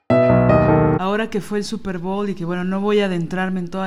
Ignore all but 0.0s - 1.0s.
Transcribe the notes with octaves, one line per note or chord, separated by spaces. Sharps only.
B2 E5
B1
D#2 D#5
D#3 A4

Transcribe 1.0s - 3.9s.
ahora que fue el Super Bowl y que bueno, no voy a adentrarme en toda